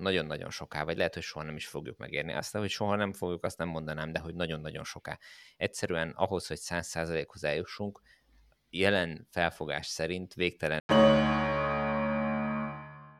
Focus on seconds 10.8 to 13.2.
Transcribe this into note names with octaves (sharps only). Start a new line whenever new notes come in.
D2 D#4 C#5 F#7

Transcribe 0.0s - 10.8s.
nagyon-nagyon soká, vagy lehet, hogy soha nem is fogjuk megérni. Azt, hogy soha nem fogjuk, azt nem mondanám, de hogy nagyon-nagyon soká. Egyszerűen ahhoz, hogy száz százalékhoz eljussunk, jelen felfogás szerint végtelen